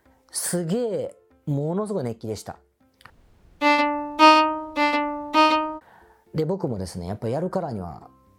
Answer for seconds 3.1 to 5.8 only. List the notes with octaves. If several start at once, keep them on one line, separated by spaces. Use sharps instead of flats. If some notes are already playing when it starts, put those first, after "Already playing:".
D4
D#4
D4
D#4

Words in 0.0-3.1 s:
すげえ、ものすごい熱気でした。